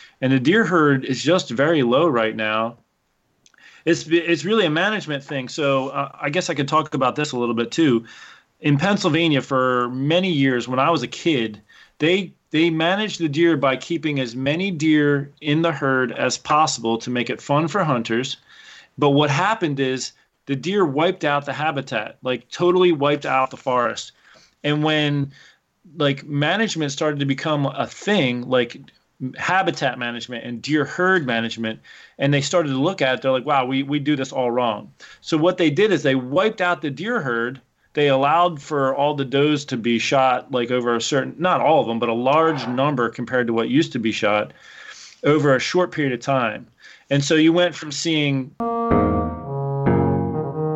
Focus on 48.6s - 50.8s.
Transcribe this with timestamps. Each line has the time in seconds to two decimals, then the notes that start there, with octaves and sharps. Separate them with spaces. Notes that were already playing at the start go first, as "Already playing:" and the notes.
Already playing: A#3
48.91 E2 G#2
49.39 C#3
49.86 F#2 A#2
50.33 D#3
50.43 C#3
50.53 D#3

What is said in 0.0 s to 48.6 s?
and the deer herd is just very low right now. It's it's really a management thing. So uh, I guess I could talk about this a little bit too. In Pennsylvania, for many years when I was a kid, they they managed the deer by keeping as many deer in the herd as possible to make it fun for hunters. But what happened is the deer wiped out the habitat, like totally wiped out the forest. And when like management started to become a thing, like habitat management and deer herd management, and they started to look at it, they're like, wow, we, we do this all wrong. So what they did is they wiped out the deer herd they allowed for all the does to be shot like over a certain not all of them but a large number compared to what used to be shot over a short period of time. And so you went from seeing